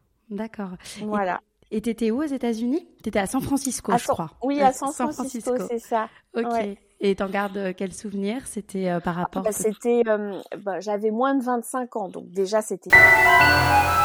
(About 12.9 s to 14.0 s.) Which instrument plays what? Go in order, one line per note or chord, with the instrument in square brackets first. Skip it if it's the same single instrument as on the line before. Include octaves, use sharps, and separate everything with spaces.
[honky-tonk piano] F#4 E5 A#5 [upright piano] B6
[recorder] A5
[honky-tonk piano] F5 C6 G6 [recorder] B5
[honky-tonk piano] F1 D4 E7 [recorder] F#6
[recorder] G#5
E6